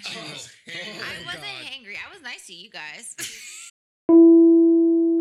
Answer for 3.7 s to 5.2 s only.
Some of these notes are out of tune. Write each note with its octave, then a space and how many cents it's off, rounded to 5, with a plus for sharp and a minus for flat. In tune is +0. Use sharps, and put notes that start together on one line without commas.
E4 +15